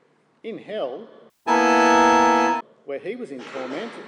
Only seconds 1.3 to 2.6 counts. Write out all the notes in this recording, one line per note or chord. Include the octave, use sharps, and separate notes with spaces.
A#3 B3 E4 G#5 A5